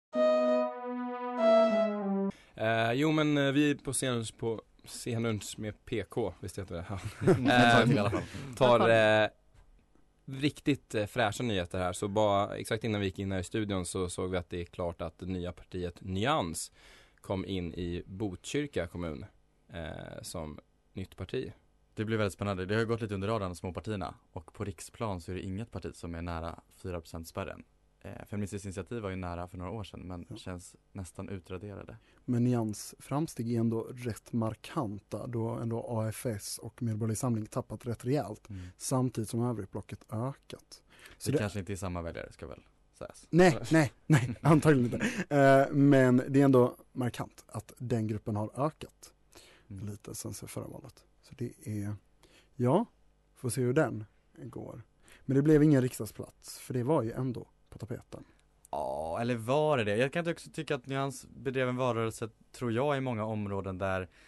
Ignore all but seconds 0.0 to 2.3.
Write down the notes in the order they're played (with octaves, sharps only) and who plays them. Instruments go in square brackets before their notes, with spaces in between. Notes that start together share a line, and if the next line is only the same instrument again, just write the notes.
[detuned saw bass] B3 [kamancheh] D#5
[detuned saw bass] A#3 [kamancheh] E5
[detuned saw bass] G#3
G3